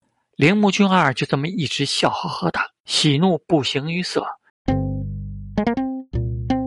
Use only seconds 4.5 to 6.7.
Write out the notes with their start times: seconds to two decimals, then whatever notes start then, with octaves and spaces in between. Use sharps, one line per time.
4.68 G1 G2 D3 C4
5.58 G#3
5.67 A#3
5.77 C4
6.13 C2 A#2
6.50 C4